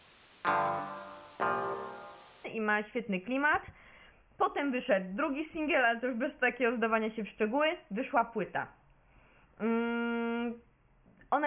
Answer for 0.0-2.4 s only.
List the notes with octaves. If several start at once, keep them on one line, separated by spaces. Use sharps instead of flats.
G2 D3 F3
C2 A#2 F3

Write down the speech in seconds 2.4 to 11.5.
i ma świetny klimat. Potem wyszedł drugi singiel, ale to już bez takiego wdawania się w szczegóły. Wyszła płyta. Mm, ona